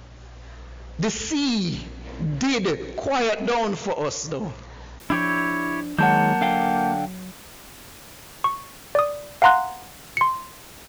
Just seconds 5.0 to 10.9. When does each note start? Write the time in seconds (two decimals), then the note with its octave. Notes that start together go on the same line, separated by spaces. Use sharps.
5.10 F3 D4 E4 G4 C#5
5.99 D#3 F#3 G#3 A#3 C#5 F#5 A5 G6
6.41 D3 F5 G5
8.44 C#6
8.95 D5 D#6
9.42 F5 F#5 A#5 C6 F#6
10.17 C6 C#7